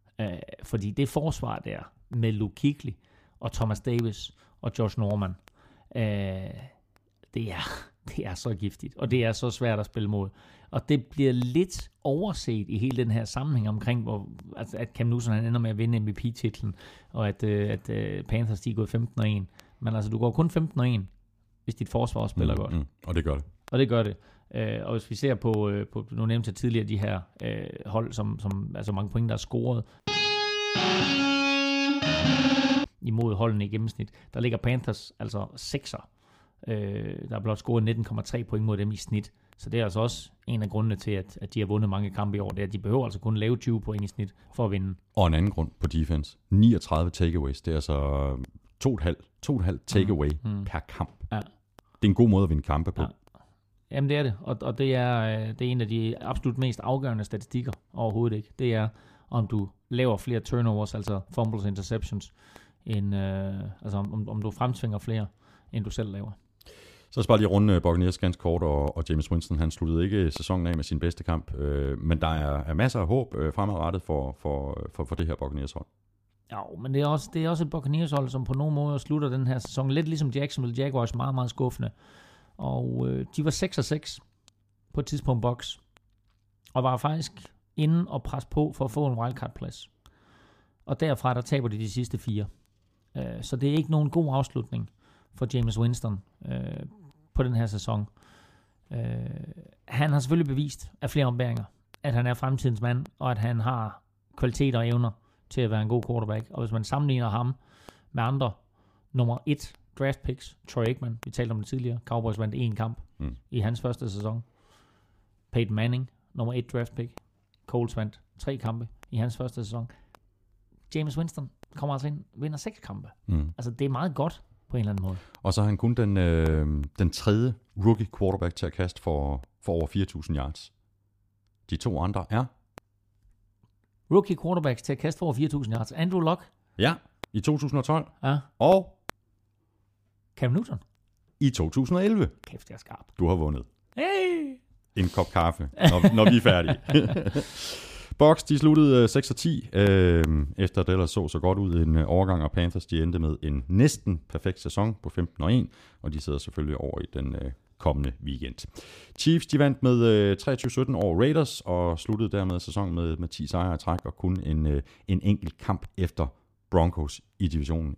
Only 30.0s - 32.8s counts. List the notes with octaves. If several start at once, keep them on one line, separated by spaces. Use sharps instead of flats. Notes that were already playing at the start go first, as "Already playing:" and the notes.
G#4
G3 F#4
C#4
D#2 D#5
C4 C#4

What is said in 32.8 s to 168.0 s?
imod holdene i gennemsnit, der ligger Panthers altså 6'er. Øh, der er blot scoret 19,3 point mod dem i snit. Så det er altså også en af grundene til, at, at de har vundet mange kampe i år. Det er, at de behøver altså kun lave 20 point i snit for at vinde. Og en anden grund på defense. 39 takeaways. Det er altså 2,5 2,5 takeaway mm, mm. per kamp. Ja. Det er en god måde at vinde kampe på. Ja. Jamen det er det, og, og det, er, øh, det er en af de absolut mest afgørende statistikker overhovedet ikke. Det er, om du laver flere turnovers, altså fumbles, interceptions, end, øh, altså om, om du fremtvinger flere, end du selv laver. Så skal bare lige runde Buccaneers ganske kort, og, og James Winston, han sluttede ikke sæsonen af med sin bedste kamp, øh, men der er, er masser af håb øh, fremadrettet for, for, for, for det her Buccaneers hold. Ja, men det er også, det er også et Buccaneers hold, som på nogen måde slutter den her sæson, lidt ligesom Jacksonville Jaguars, meget, meget skuffende. Og øh, de var 6 og 6 på et tidspunkt box, og var faktisk inde og presse på for at få en wildcard-plads. Og derfra, der taber de de sidste fire. Øh, så det er ikke nogen god afslutning for James Winston øh, på den her sæson. Øh, han har selvfølgelig bevist af flere ombæringer, at han er fremtidens mand, og at han har kvaliteter og evner til at være en god quarterback. Og hvis man sammenligner ham med andre nummer et draft picks, Troy Aikman, vi talte om det tidligere, Cowboys vandt en kamp mm. i hans første sæson. Peyton Manning, nummer et draft pick, Coles vandt tre kampe i hans første sæson. James Winston kommer altså ind vinder seks kampe. Mm. Altså det er meget godt på en eller anden måde. Og så er han kun den, øh, den tredje rookie quarterback til at kaste for, for over 4.000 yards. De to andre er? Rookie quarterbacks til at kaste for over 4.000 yards. Andrew Luck. Ja, i 2012. Ja. Og Cam Newton. i 2011. Kæft, jeg er skarp. Du har vundet. Hey! En kop kaffe, når, når vi er færdige. Box, de sluttede øh, 6 og 10, øh, efter det ellers så så godt ud en øh, overgang, og Panthers de endte med en næsten perfekt sæson på 15 og 1, og de sidder selvfølgelig over i den øh, kommende weekend. Chiefs de vandt med øh, 23-17 over Raiders, og sluttede dermed sæsonen med, med 10 sejre i træk, og kun en, øh, en enkelt kamp efter Broncos i divisionen.